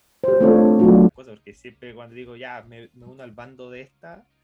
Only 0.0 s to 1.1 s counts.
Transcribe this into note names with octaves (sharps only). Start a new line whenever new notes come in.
G4 C5
A3 C4 D4 F4 A4 C#5
F#3 A3 B3 D4 F4 F#4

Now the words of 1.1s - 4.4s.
cosas, porque siempre cuando digo, ya, me, me uno al bando de esta,